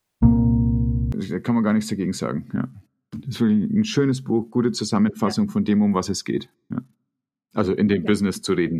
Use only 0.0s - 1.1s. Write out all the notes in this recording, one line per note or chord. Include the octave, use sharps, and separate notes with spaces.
C2 A#2 A#3